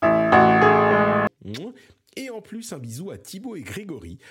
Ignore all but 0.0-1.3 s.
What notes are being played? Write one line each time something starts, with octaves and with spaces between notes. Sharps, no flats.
A1 E4
A1 F#4
A2 G#4
G#3